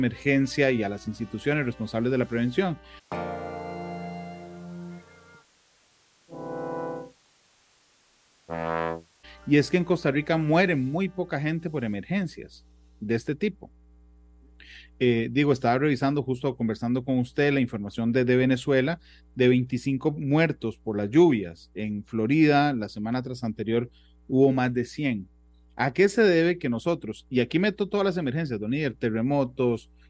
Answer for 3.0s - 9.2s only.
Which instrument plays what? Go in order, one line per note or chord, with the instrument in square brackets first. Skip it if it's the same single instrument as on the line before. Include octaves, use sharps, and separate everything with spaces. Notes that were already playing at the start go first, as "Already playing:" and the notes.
[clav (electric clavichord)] F2 [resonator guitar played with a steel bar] D3 A#3 [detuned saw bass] F3 [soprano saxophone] F5
[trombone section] B1 D3 E3 C4 B4
E2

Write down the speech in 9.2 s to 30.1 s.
Y es que en Costa Rica muere muy poca gente por emergencias de este tipo. Eh, digo, estaba revisando justo conversando con usted la información desde Venezuela de 25 muertos por las lluvias. En Florida, la semana tras anterior, hubo más de 100. ¿A qué se debe que nosotros, y aquí meto todas las emergencias, don Ider, terremotos,